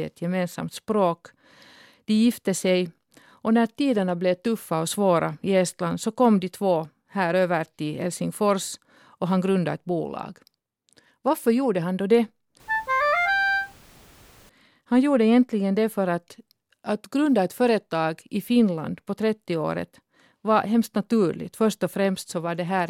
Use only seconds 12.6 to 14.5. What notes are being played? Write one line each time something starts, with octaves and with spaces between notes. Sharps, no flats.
A5
C5
D5
F5
G5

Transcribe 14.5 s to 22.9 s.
Han gjorde egentligen det för att, att grunda ett företag i Finland på 30-året var hemskt naturligt. Först och främst så var det här